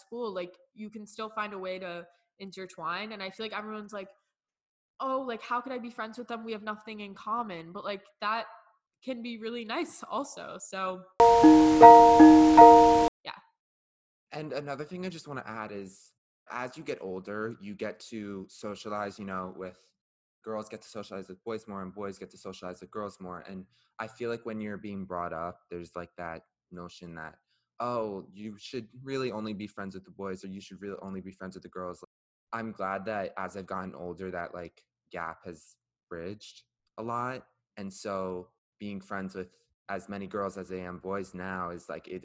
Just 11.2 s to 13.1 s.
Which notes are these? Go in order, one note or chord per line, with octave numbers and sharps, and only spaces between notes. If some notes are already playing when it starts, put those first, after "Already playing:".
Already playing: A#4 F5 A#5
D#4
A#4 F5 A#5
D#4
A#4 F5 A#5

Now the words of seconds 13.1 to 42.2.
yeah. And another thing I just want to add is as you get older, you get to socialize, you know, with girls get to socialize with boys more and boys get to socialize with girls more. And I feel like when you're being brought up, there's like that notion that, oh, you should really only be friends with the boys or you should really only be friends with the girls. I'm glad that as I've gotten older, that like gap has bridged a lot. And so being friends with as many girls as I am boys now is like, it,